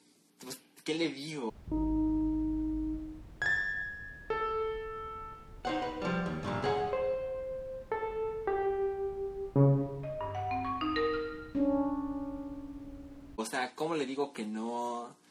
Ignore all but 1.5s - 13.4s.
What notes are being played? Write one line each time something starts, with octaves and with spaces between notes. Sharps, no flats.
G#1 D#4
G#6 A6
A4
D#4 C5 F#5
B4
F3 G3
D#2
C2 G2 A#2 D3
F#2 G#4 F#5
C5
A4
G4
C#3
D#5
G2
F#5
C4
C#6
D#4
A#4
F6
C#4 D4